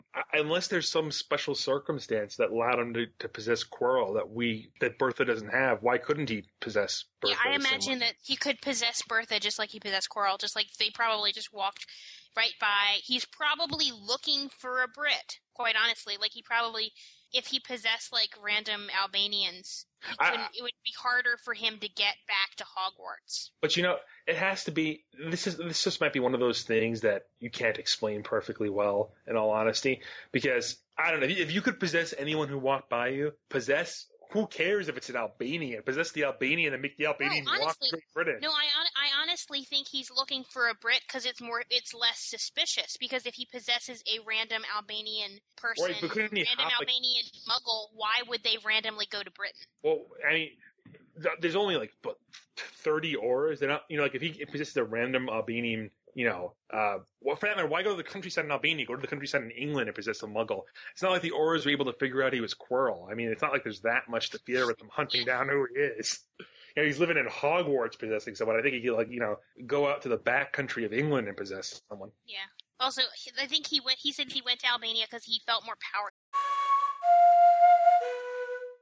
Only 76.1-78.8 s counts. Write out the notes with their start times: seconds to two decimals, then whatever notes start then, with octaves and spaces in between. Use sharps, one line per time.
76.34 C#6
77.03 F5
78.00 B4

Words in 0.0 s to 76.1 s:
unless there's some special circumstance that allowed him to, to possess Quirrell that we that Bertha doesn't have, why couldn't he possess Bertha? Yeah, I imagine that he could possess Bertha just like he possessed Quirrell, just like they probably just walked right by. He's probably looking for a Brit, quite honestly. Like he probably, if he possessed like random Albanians, I- it would be harder for him to get back to Hogwarts. But you know, it has to be. This is this just might be one of those things that you can't explain perfectly well. In all honesty, because I don't know if you could possess anyone who walked by you, possess. Who cares if it's an Albanian? Possess the Albanian and make the Albanian walk honestly, to Great Britain. No, I I honestly think he's looking for a Brit because it's more it's less suspicious. Because if he possesses a random Albanian person, Right, random hop, like- Albanian Muggle, why would they randomly go to Britain? Well, I mean, there's only like 30 Aurors. They're not, you know, like if he possesses a random Albanian, you know, uh, well, for that matter, why go to the countryside in Albania? Go to the countryside in England and possess a muggle. It's not like the Aurors were able to figure out he was Quirrell. I mean, it's not like there's that much to fear with them hunting down who he is. You know, he's living in Hogwarts possessing someone. I think he could, like, you know, go out to the back country of England and possess someone. Yeah. Also, I think he went. He said he went to Albania because he felt more power.